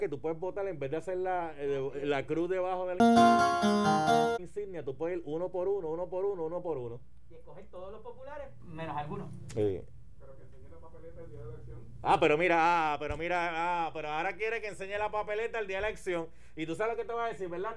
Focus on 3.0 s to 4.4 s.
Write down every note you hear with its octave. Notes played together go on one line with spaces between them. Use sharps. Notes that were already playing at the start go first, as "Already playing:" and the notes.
Already playing: A#3
C#3 F4
C#4
G#3
D#3
A#3